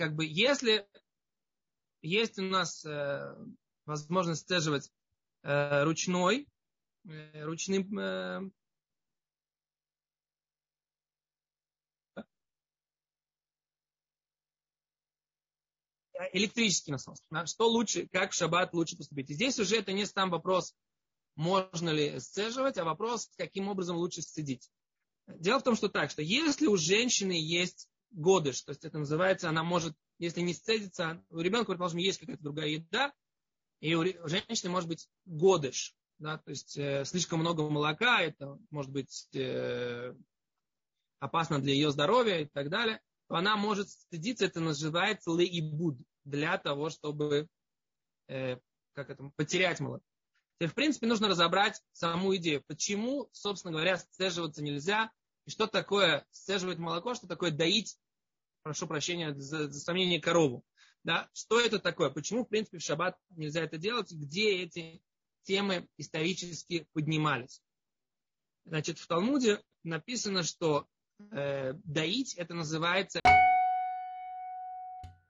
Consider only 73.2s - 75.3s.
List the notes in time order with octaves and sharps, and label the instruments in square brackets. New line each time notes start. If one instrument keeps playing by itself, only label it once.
[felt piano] F#5 C#7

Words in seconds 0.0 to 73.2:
как бы, если есть у нас возможность сцеживать ручной, ручным электрический насос. Что лучше, как в шаббат лучше поступить. И здесь уже это не сам вопрос можно ли сцеживать, а вопрос, каким образом лучше сцедить. Дело в том, что так, что если у женщины есть годыш, то есть это называется, она может, если не сцедиться, у ребенка, предположим, есть какая-то другая еда, и у женщины может быть годыш, да, то есть э, слишком много молока, это может быть э, опасно для ее здоровья и так далее, то она может стыдиться, это называется лейбуд, для того, чтобы э, как это, потерять молоко. Теперь, в принципе, нужно разобрать саму идею. Почему, собственно говоря, сцеживаться нельзя? И что такое сцеживать молоко? Что такое доить, прошу прощения за, за сомнение, корову? Да? Что это такое? Почему, в принципе, в шаббат нельзя это делать? Где эти темы исторически поднимались? Значит, в Талмуде написано, что э, доить это называется